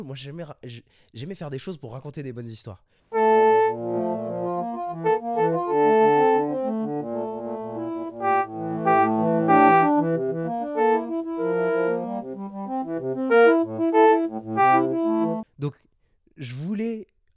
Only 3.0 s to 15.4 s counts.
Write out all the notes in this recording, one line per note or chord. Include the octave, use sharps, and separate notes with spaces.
A3 A4
A#2
A#2
A#2
F3
A3
A#2
F3
F4
A#3
F4
E3
A#3 A4
A#3
E3 A4
F4
D3 A4
A3
D3
C4
D3
C4
A3
D3
A#2
A3
A#2
A3
A#2
E4
A#2
A#2
A2 G4
A2
E3
A3
A2 G4
A3
E3
A2
D4 G4
E3
D4
E3
C3
E3
A#3
D4
A#3 A4
E4
E4
E4
F3 A#4
E4
F3
A#3
G3
C3
G3
G3
C4
E3
C3
C4
A#3 A#4
E4
A2
E4
E4 A4
E4
A2
A2
C3 G4
E4
E4
A3
E3